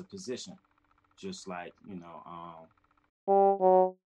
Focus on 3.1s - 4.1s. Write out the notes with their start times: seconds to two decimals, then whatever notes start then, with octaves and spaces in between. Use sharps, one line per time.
3.28 G3
3.61 F#3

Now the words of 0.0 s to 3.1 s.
a position, just like you know um,